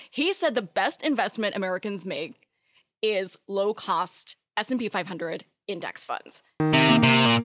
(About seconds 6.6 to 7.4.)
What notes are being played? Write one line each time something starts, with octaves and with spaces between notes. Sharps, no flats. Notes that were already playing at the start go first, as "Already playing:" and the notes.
Already playing: D#3
C3
A#3
C3
A#2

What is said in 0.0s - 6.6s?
He said the best investment Americans make is low cost S&P 500 index funds.